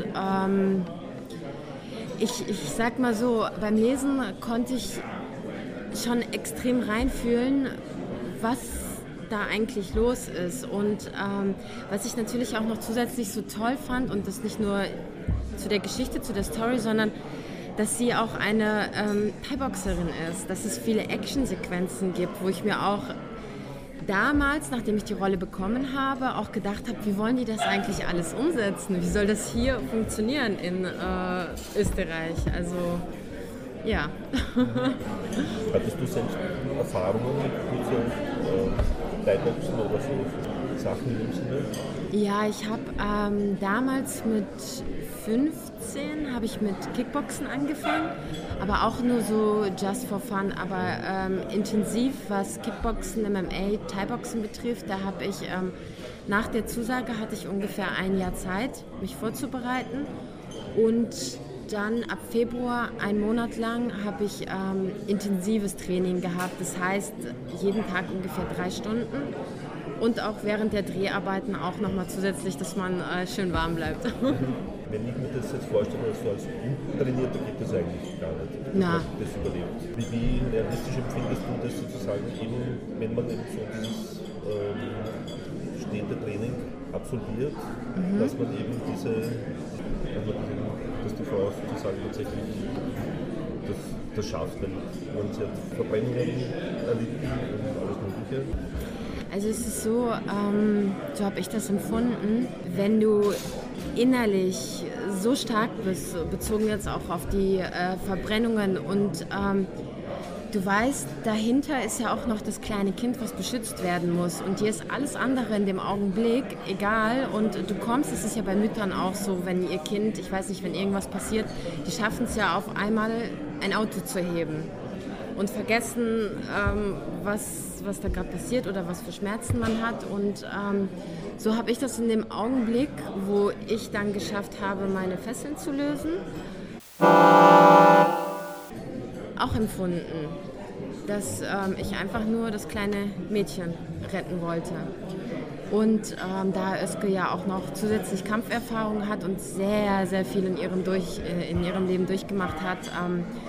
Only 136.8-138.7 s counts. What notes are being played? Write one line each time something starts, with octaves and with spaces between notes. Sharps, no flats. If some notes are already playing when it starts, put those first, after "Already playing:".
E3 F3 G3 D4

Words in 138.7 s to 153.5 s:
auch empfunden, dass ähm, ich einfach nur das kleine Mädchen retten wollte. Und ähm, da Özge ja auch noch zusätzlich Kampferfahrung hat und sehr, sehr viel in ihrem, durch, äh, in ihrem Leben durchgemacht hat, ähm,